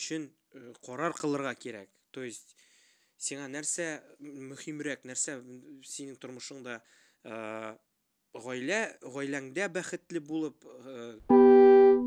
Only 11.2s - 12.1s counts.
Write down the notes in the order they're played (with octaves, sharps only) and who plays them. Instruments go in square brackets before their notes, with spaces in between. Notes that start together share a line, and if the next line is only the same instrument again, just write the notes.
[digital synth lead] B3 [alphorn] G4